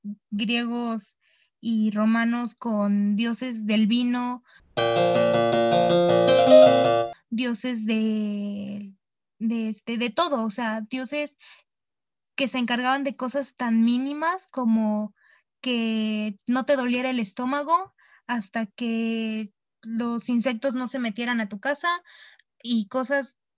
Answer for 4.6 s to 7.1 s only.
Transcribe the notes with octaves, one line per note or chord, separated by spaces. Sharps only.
A#2 G5
F3
A#2
A#2
A#2
F3
F3
A#2
C4 G5
F5
C4 D#5
A#2 F5
A#2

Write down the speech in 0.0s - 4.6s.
griegos y romanos con dioses del vino,